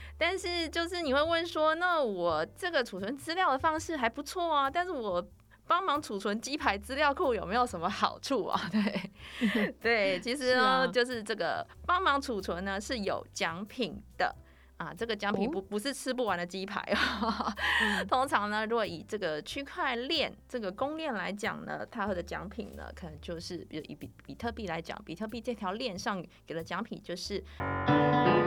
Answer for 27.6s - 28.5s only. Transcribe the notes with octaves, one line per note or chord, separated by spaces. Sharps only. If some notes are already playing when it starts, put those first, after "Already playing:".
Already playing: F#1
D3 B3
B3
F3 G#3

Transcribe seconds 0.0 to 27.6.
但是就是你会问说，那我这个储存资料的方式还不错啊，但是我。帮忙储存鸡排资料库有没有什么好处啊？对，对，其实呢，就是这个帮忙储存呢是有奖品的啊。这个奖品不不是吃不完的鸡排哦。通常呢，如果以这个区块链这个公链来讲呢，它的奖品呢，可能就是比如以比比特币来讲，比特币这条链上给的奖品就是